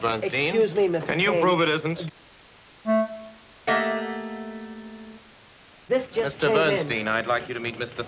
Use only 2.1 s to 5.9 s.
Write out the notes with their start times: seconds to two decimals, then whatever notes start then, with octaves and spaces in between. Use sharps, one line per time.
2.87 A3
3.67 A3 A#3 G4 D#5 E5 F#5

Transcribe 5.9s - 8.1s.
This just Mr. came in. Bernstein, I'd like you to meet Mr.